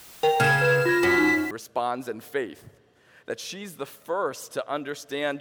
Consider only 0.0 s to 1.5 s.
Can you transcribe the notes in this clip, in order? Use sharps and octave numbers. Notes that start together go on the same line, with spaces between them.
A#4 G5
C#3 F6 G#6 E7
B4 G#6
F4 G#6 A#6
F#2 B6
D#4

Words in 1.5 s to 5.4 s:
responds in faith that she's the first to understand